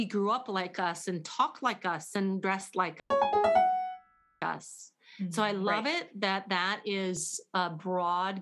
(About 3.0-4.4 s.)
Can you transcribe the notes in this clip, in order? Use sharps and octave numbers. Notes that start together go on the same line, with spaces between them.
C#5
G#5
G#4
E5
F#5